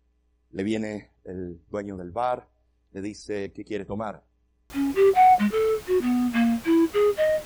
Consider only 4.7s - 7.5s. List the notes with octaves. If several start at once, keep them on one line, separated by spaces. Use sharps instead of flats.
C#4
G4
F#5
G#3
A4
F#4
B3
A#3
E4
G#4
D#5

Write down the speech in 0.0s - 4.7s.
Le viene el dueño del bar, le dice, ¿qué quiere tomar?